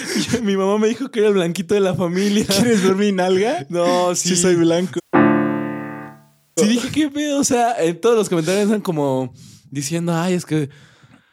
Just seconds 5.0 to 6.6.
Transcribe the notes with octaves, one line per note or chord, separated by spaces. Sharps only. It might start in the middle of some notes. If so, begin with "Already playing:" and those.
A2 D3 F3